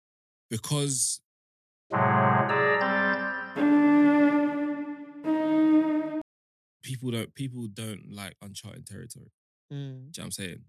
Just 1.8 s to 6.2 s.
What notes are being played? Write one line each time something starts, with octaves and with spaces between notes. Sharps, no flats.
A2 C3 F#3 G#3
G#4 D5 A#5 E6
G3 C4 G6 A6
D4
D#4